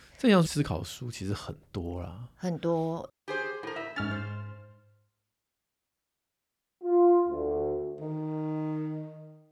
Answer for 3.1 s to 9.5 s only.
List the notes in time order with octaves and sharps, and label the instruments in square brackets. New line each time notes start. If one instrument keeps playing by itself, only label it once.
[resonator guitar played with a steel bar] G4 G#4 C5
A2 A#4
E5
[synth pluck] G#2 F6 A6 [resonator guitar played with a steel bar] C#4
[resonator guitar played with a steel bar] C5
[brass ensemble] F4
D2
[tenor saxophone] D#3